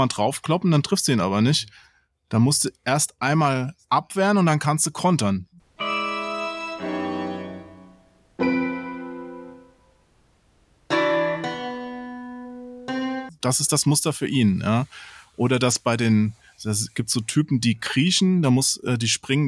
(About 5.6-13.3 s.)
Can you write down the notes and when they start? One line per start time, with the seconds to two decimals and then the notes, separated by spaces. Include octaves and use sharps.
5.80 G#3 E4 D5 E5 E6
6.80 F#2 E3 B3 D#4 G4 C#5 G5
8.39 F3 C4 B4 B6 D7
10.90 E3 D4 E4 F#4 D5
11.44 B3
12.88 C4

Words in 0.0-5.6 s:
man draufkloppen, dann triffst du ihn aber nicht. Da musst du erst einmal abwehren und dann kannst du kontern.